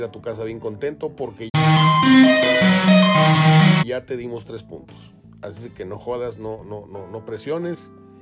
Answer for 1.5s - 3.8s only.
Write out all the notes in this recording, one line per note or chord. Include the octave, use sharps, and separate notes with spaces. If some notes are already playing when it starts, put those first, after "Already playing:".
D#3
C6
C4
D#5
B4
F#3
D#5
C6
D#3
D#3
F#3